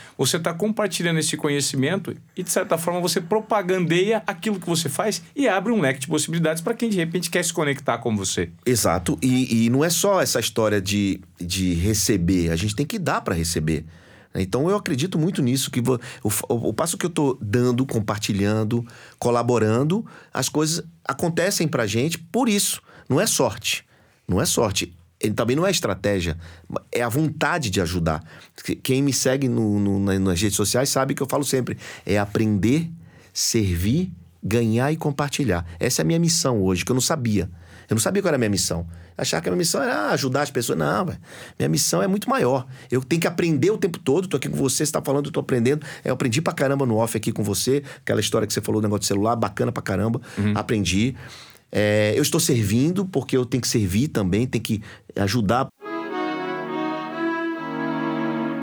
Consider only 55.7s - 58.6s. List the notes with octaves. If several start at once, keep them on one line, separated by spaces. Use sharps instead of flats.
D#3 F#3 A#3 C#4 E4 G#4
D#4 F#4
E4
D#4 F#4
E4
D#3 A#3 C#4 E4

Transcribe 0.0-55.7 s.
você está compartilhando esse conhecimento e, de certa forma, você propagandeia aquilo que você faz e abre um leque de possibilidades para quem, de repente, quer se conectar com você. Exato. E, e não é só essa história de, de receber, a gente tem que dar para receber. Então eu acredito muito nisso, que o, o, o passo que eu estou dando, compartilhando, colaborando, as coisas acontecem pra gente por isso. Não é sorte. Não é sorte. Ele também não é estratégia, é a vontade de ajudar. Quem me segue no, no, nas redes sociais sabe que eu falo sempre: é aprender, servir, ganhar e compartilhar. Essa é a minha missão hoje, que eu não sabia. Eu não sabia qual era a minha missão. Achar que a minha missão era ajudar as pessoas. Não, véio. minha missão é muito maior. Eu tenho que aprender o tempo todo. Tô aqui com você, você tá falando, eu tô aprendendo. Eu aprendi pra caramba no off aqui com você. Aquela história que você falou, do negócio de celular, bacana pra caramba. Uhum. Aprendi. É, eu estou servindo porque eu tenho que servir também, tenho que ajudar.